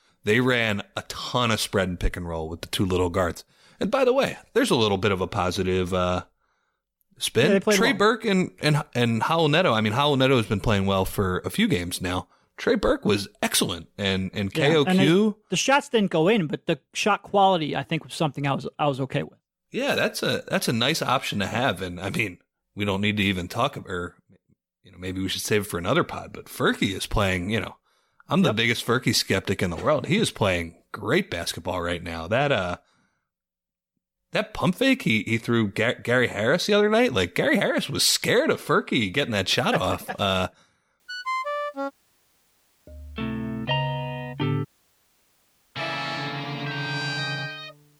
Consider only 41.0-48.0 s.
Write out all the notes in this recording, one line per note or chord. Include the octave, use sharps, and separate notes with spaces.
F#6
C6
D5
C#4
D2
A2 C3 A3
C#3 B3 D#5 A#5
A2 D3 B3 D4 G4 A4
C#3 E3 A#3 E4 A4 D5 E5
D3
E5 G5 A#5
D#5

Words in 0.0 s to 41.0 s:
They ran a ton of spread and pick and roll with the two little guards. And by the way, there's a little bit of a positive uh, spin. Yeah, Trey well. Burke and and and Neto. I mean, Raul Neto has been playing well for a few games now. Trey Burke was excellent, and and KOQ. Yeah, and the shots didn't go in, but the shot quality I think was something I was I was okay with. Yeah, that's a that's a nice option to have, and I mean we don't need to even talk or you know maybe we should save it for another pod. But Furky is playing. You know, I'm the yep. biggest Furky skeptic in the world. He is playing great basketball right now. That uh. That pump fake he, he threw Gary Harris the other night, like Gary Harris was scared of Furky getting that shot off. Uh,